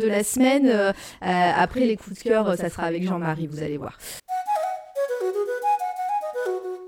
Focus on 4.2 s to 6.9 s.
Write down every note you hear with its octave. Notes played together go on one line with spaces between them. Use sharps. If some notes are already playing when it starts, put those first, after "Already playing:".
F#5
G#5
D#5
F#5
C#5
B4
F#4
G#4
B4
G#5
F#5
F#5
G#5
D#5
B4
F#4
F#4